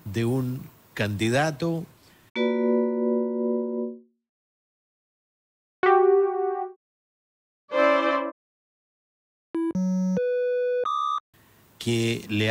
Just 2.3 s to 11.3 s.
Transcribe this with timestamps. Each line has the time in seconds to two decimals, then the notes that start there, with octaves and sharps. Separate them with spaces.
2.36 A#3 F4 F#4 B4 D5 B5
5.83 F#4 G4
7.72 C#4 E4 C5 D5
9.55 E4
9.75 F#3
10.17 B4
10.85 D6 D#6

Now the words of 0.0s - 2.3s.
de un candidato